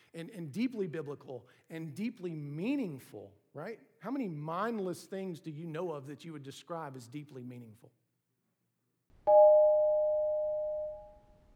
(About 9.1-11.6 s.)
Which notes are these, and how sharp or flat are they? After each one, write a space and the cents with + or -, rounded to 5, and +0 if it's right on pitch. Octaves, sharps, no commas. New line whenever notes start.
D#5 -35 G#5 +0